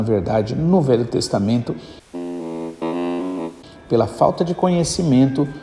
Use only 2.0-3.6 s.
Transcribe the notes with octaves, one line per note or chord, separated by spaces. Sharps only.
F2
E2
E2
F2
F#2
E2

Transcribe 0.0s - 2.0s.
verdade no Velho Testamento